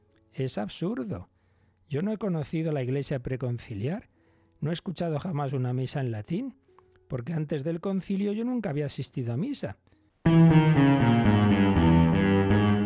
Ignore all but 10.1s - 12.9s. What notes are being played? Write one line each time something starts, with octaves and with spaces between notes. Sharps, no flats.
E3
D#3
C#3
A#2
G#2
G2
E2
G2
G#2